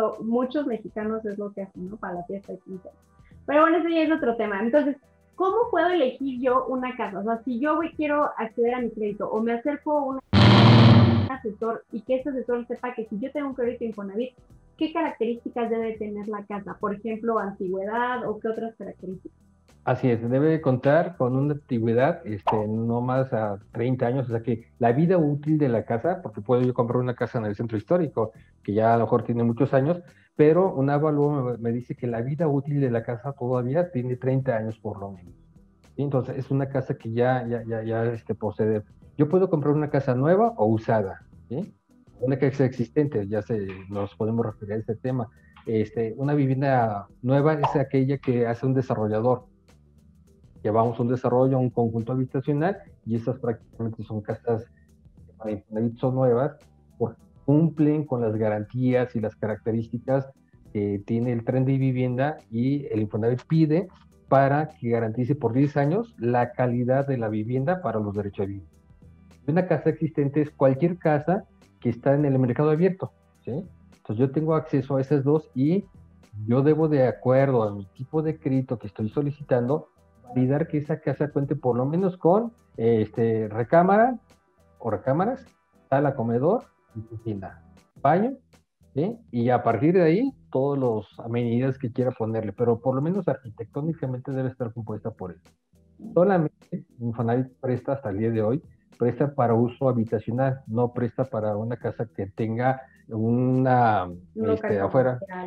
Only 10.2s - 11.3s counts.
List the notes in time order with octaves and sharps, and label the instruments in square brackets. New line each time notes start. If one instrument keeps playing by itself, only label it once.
[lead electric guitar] G2 A#2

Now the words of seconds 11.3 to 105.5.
asesor y que ese asesor sepa que si yo tengo un crédito Infonavit, ¿qué características debe tener la casa? Por ejemplo, antigüedad o qué otras características. Así es, debe contar con una antigüedad este, no más a 30 años, o sea que la vida útil de la casa, porque puedo yo comprar una casa en el centro histórico, que ya a lo mejor tiene muchos años, pero un avalúo me, dice que la vida útil de la casa todavía tiene 30 años por lo menos. Entonces es una casa que ya, ya, ya, ya este, posee. Yo puedo comprar una casa nueva o usada, ¿sí? una casa existente, ya se, nos podemos referir a este tema. Este, una vivienda nueva es aquella que hace un desarrollador. Llevamos un desarrollo, un conjunto habitacional, y estas prácticamente son casas que son nuevas, porque cumplen con las garantías y las características que tiene el tren de vivienda y el Infonavit pide para que garantice por 10 años la calidad de la vivienda para los derechos de vivienda. Una casa existente es cualquier casa que está en el mercado abierto, ¿sí? Entonces yo tengo acceso a esas dos y yo debo de acuerdo a mi tipo de crédito que estoy solicitando, validar que esa casa cuente por lo menos con este, recámara o recámaras, sala, comedor y cocina, baño, ¿sí? Y a partir de ahí, todas las amenidades que quiera ponerle, pero por lo menos arquitectónicamente debe estar compuesta por eso. Solamente Infonavit presta hasta el día de hoy presta para uso habitacional, no presta para una casa que tenga una este, afuera,